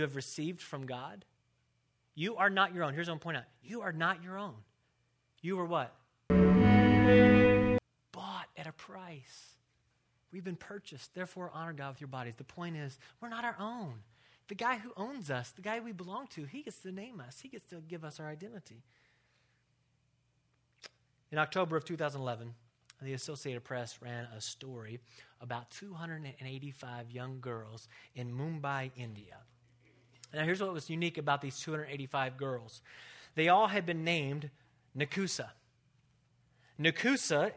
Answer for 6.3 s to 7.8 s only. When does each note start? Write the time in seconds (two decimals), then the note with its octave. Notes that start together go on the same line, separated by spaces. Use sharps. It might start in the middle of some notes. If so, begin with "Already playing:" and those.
Already playing: E2 D3 F#3
6.57 G#2 G#3 B3
7.04 B3